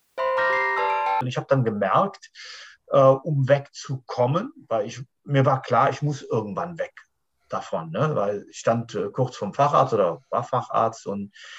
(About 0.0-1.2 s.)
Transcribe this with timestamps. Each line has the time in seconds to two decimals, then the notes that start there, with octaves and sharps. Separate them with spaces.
0.18 C5 E5 B5 C6
0.37 A#5 B5 D6 F6 G6 A#6
0.50 G4 C7
0.77 B4 D5 A5 C6 E6
0.90 D7
1.06 B4 G5 A5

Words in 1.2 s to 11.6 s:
Und ich habe dann gemerkt, äh, um wegzukommen, weil ich mir war klar, ich muss irgendwann weg davon, ne? weil ich stand äh, kurz vom Facharzt oder war Facharzt und